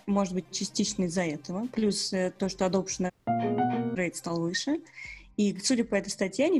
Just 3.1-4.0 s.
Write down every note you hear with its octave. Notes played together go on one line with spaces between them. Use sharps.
A#2 F5
G#3 B3
B2 F#5
A#3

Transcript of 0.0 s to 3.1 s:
может быть, частично из-за этого, плюс э, то, что adoption